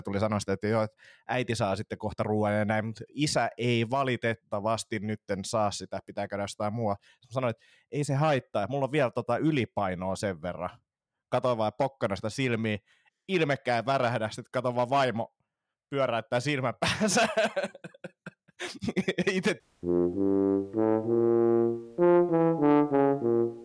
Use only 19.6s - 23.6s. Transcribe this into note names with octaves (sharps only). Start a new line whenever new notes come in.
F2
G2
A2
A#2
F3
E3
D3
C#3
A#2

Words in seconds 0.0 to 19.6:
tuli sanoa sitä, että joo, että äiti saa sitten kohta ruoan ja näin, mutta isä ei valitettavasti nytten saa sitä, pitää käydä. Sitten mä sanoin, että ei se haittaa, mulla on vielä tota ylipainoa sen verran. Katoin vaan pokkana sitä silmiä, ilmekään värähdä, sitten katon vaan vaimo pyöräyttää silmän päänsä. Itse